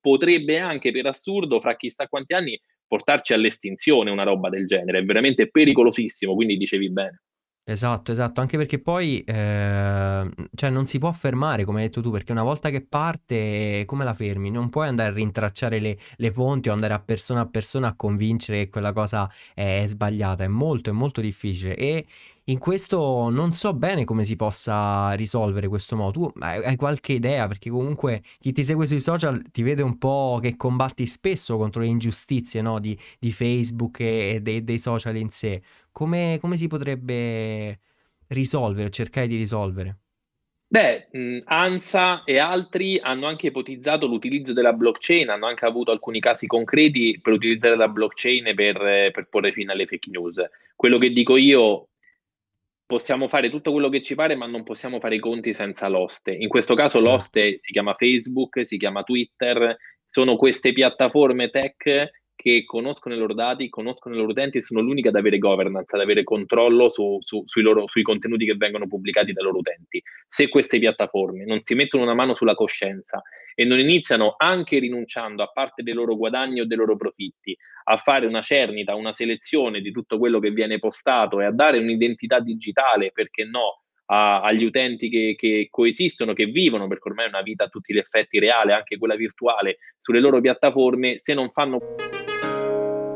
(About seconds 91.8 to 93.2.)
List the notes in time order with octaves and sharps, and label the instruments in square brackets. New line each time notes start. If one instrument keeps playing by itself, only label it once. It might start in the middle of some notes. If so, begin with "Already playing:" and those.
Already playing: [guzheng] B2 A#3
[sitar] G#4
G4
G#4
[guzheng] C#3 G#3 D#4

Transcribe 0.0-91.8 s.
Potrebbe anche per assurdo, fra chissà quanti anni, portarci all'estinzione una roba del genere. È veramente pericolosissimo, quindi dicevi bene. Esatto, esatto, anche perché poi eh, cioè non si può fermare, come hai detto tu, perché una volta che parte, come la fermi? Non puoi andare a rintracciare le, le fonti o andare a persona a persona a convincere che quella cosa è sbagliata, è molto, è molto difficile e in questo non so bene come si possa risolvere questo modo. Tu hai, qualche idea? Perché comunque chi ti segue sui social ti vede un po' che combatti spesso contro le ingiustizie no? di, di, Facebook e, e dei, dei, social in sé. Come, come si potrebbe risolvere, cercare di risolvere? Beh, ANSA e altri hanno anche ipotizzato l'utilizzo della blockchain, hanno anche avuto alcuni casi concreti per utilizzare la blockchain per, per porre fine alle fake news. Quello che dico io possiamo fare tutto quello che ci pare, ma non possiamo fare i conti senza l'oste. In questo caso l'oste si chiama Facebook, si chiama Twitter, sono queste piattaforme tech che conoscono i loro dati, conoscono i loro utenti e sono l'unica ad avere governance, ad avere controllo su, su, sui, loro, sui, contenuti che vengono pubblicati dai loro utenti. Se queste piattaforme non si mettono una mano sulla coscienza e non iniziano, anche rinunciando a parte dei loro guadagni o dei loro profitti, a fare una cernita, una selezione di tutto quello che viene postato e a dare un'identità digitale, perché no, a, agli utenti che, che, coesistono, che vivono, perché ormai è una vita a tutti gli effetti reale, anche quella virtuale, sulle loro piattaforme, se non fanno